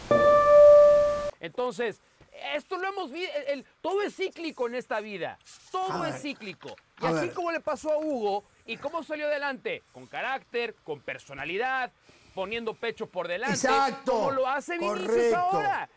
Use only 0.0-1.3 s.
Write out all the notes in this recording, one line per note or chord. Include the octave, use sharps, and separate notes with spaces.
D5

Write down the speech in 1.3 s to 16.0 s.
Entonces, esto lo hemos visto, todo es cíclico en esta vida, todo es cíclico. Y así como le pasó a Hugo, ¿Y cómo salió adelante? Con carácter, con personalidad, poniendo pecho por delante. Exacto. Como lo hace Vinicius ahora.